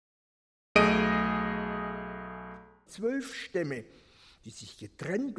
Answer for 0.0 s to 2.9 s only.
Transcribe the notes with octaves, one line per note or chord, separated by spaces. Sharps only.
B1 A3 G#4 D#5 D7 D#7